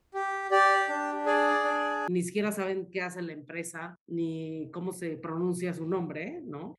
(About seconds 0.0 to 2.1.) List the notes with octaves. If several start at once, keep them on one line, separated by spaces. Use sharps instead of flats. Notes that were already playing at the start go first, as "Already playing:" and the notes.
G4
G4 D5
D4
G#4 D5
D4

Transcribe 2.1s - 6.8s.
ni siquiera saben qué hace la empresa, ni cómo se pronuncia su nombre, ¿no?